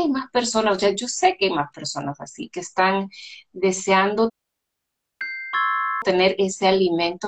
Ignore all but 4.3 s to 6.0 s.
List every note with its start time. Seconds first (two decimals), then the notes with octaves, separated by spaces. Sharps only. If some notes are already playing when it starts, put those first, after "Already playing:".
5.21 G6 C7
5.53 C6 C#6 E6 G#6 A6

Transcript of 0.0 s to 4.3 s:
hay más personas, sea, yo sé que hay más personas así, que están deseando